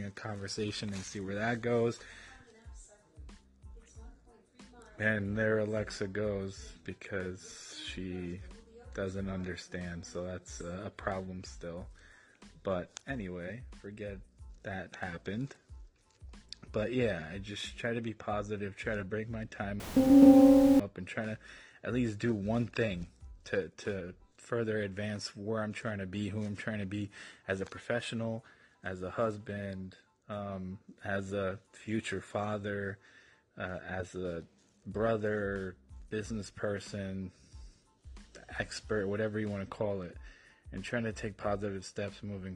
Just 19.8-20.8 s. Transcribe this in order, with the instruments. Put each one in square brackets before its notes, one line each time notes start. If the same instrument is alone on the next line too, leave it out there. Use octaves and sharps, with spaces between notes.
[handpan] C4
C#4
C4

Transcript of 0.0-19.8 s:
a conversation and see where that goes. And there Alexa goes because she doesn't understand, so that's a problem still. But anyway, forget that happened but yeah, I just try to be positive, try to break my time